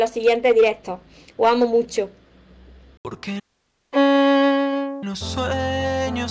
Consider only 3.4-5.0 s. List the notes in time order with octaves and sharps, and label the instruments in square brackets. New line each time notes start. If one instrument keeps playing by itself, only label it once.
[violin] C#4